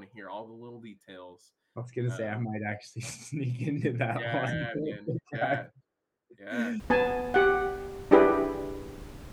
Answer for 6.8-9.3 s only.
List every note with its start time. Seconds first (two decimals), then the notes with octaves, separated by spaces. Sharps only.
6.90 B3 G#5 A5
7.34 G4 F#5
8.11 D4 E4 G4 G#4 B4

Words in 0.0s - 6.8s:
to hear all the little details. I was gonna say I um, might actually sneak into that yeah, one. Man, yeah, yeah.